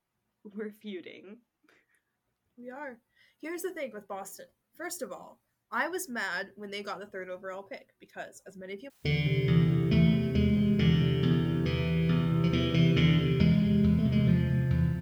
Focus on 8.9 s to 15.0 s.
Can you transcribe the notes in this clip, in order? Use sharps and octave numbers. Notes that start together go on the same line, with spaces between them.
E2 D3
C3
E2
C3
E2 A3
C3
E2 G#3
C3
E2 D3
C3
E2
C3
E2 E3
C3
E2
C3
F3
E2 E3
C3 E3
E2 D3
C3
E2 G#3
C3
E2
A3
C3
G#3
E2 F3
C3
E2